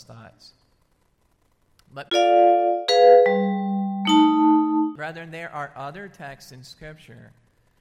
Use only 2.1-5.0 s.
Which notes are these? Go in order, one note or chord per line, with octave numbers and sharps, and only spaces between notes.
F4 A4 D5 F5
G#4 B4 F5
G3
A3 D#4 A5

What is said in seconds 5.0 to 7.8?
brethren, there are other texts in scripture